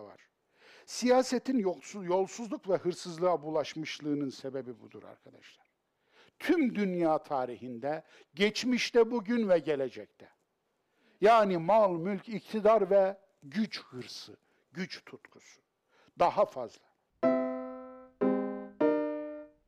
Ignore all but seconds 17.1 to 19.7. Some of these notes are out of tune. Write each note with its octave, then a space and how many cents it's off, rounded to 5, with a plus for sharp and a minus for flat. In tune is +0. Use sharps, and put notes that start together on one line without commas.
C4 -35 E5 +0
G#3 -40 C4 -20
D4 +35 A#4 +0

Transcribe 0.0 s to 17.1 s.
var. Siyasetin yolsuz, yolsuzluk ve hırsızlığa bulaşmışlığının sebebi budur arkadaşlar. Tüm dünya tarihinde, geçmişte, bugün ve gelecekte. Yani mal, mülk, iktidar ve güç hırsı, güç tutkusu. Daha fazla.